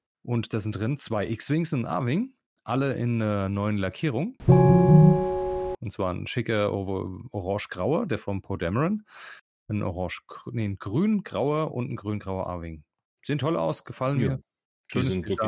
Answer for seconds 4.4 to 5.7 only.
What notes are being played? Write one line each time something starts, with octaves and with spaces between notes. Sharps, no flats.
C#3 F3 F#4 C#5 G#5
C#3 F3
D#3 F#3
F#3